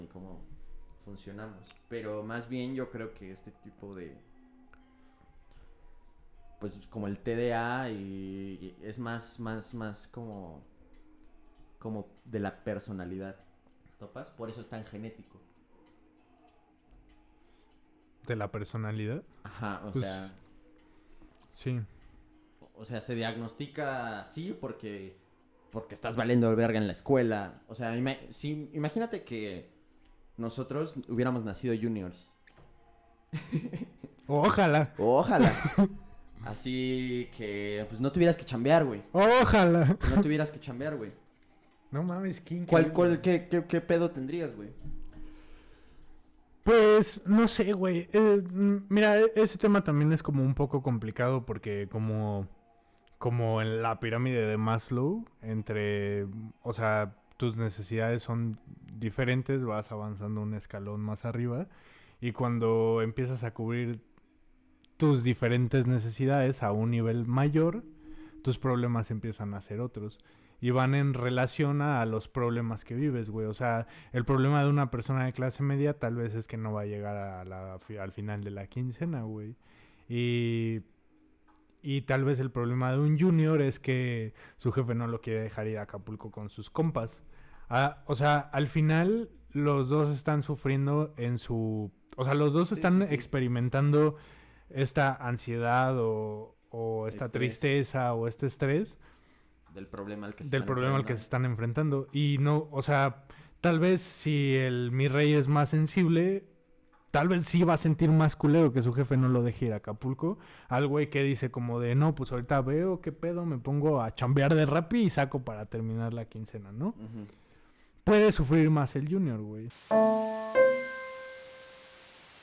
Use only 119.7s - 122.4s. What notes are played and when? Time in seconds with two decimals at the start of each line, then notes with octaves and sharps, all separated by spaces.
119.91 A3
120.55 C5